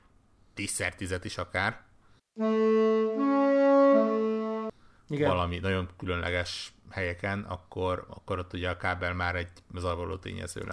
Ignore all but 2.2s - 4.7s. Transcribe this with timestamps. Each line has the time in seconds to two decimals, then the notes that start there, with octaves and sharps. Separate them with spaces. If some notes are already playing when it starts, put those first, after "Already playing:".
2.39 A3
3.16 C#4
3.93 A3